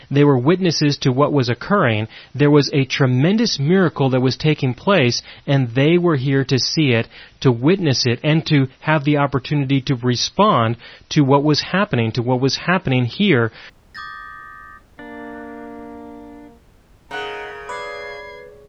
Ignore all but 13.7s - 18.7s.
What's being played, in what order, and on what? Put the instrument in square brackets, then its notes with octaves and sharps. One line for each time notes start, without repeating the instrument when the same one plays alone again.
[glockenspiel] D6 D#6 G6 A6 A#6
[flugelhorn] A#3 [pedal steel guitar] D4
[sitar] C#3 [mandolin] D#4 F#5 [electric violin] A#4
[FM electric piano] B4 [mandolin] D5 [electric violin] G#6 C7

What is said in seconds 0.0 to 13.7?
They were witnesses to what was occurring. There was a tremendous miracle that was taking place, and they were here to see it, to witness it, and to have the opportunity to respond to what was happening, to what was happening here